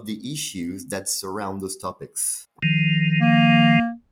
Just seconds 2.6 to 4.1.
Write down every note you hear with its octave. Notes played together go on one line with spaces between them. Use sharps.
D#3 F3
A#3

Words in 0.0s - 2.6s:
the issues that surround those topics